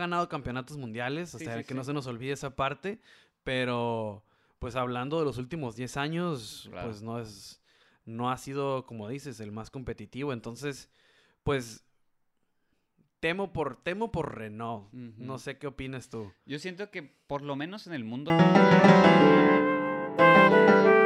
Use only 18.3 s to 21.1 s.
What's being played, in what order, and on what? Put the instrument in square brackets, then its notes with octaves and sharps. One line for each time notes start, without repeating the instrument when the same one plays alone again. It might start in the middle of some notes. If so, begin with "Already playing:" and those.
Already playing: [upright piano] E3
F#3
[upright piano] G3 [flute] B4
[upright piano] F#3
[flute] D5
[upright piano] G3
[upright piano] F#3 [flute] C5
[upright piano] E3
D3
D3
[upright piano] E3 [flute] C5
[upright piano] G3
[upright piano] A3 [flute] B4
[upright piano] G3
[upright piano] A3 [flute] G4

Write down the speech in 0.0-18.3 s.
ganado campeonatos mundiales, o sea, que no se nos olvide esa parte, pero pues hablando de los últimos 10 años, Claro. pues no es no ha sido, como dices, el más competitivo, entonces pues temo por temo por Renault. No sé qué opinas tú. Yo siento que por lo menos en el mundo